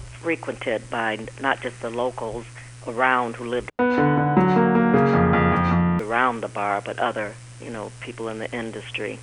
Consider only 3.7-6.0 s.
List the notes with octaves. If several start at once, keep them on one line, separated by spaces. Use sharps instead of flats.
B3
D3
D3
F#3
A#3
A#3
C#3
F2
F2
F2
F2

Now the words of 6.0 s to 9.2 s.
around the bar, but other you know people in the industry.